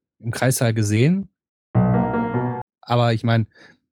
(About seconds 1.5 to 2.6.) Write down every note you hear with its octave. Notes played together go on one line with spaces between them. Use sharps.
B1
A#3
A#3
B2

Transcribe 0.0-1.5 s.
im Kreissaal gesehen,